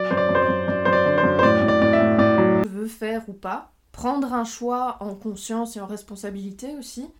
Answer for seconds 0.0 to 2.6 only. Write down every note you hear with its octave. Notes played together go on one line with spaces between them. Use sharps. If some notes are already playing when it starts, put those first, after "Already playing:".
Already playing: F#3 D5
F#2 C5
D5
F#2
C5
D5
F#2
F#2 D5
F#2 C5
D5
D3
C5
F#2
C5
A2 D5
A2
D5
A2 D5
E5
A2
A2 D5
F#3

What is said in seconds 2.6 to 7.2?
veux faire ou pas. Prendre un choix en conscience et en responsabilité aussi.